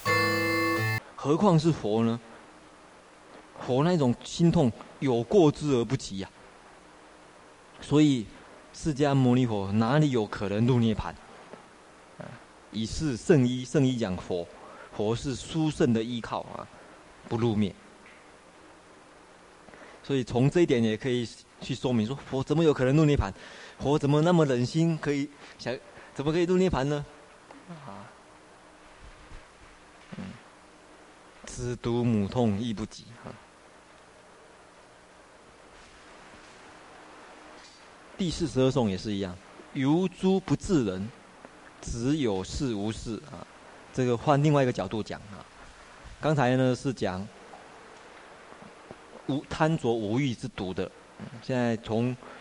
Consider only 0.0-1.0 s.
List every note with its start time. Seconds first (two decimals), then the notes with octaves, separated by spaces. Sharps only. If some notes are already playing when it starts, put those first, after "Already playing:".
0.06 G#2 E3 A#3 C#6 A6 C7
0.76 A2 C#6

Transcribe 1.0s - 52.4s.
何况是佛呢？佛那种心痛有过之而不及呀、所以，释迦牟尼佛哪里有可能入涅槃？以是圣医，圣医讲佛，佛是殊胜的依靠啊，不入灭。所以从这一点也可以去说明说，佛怎么有可能入涅槃？佛怎么那么忍心可以想，怎么可以入涅槃呢？啊，嗯，知毒母痛亦不及啊。第四十二颂也是一样，如诸不治人，只有事无事啊。这个换另外一个角度讲啊，刚才呢是讲。无贪着无欲之毒的，现在从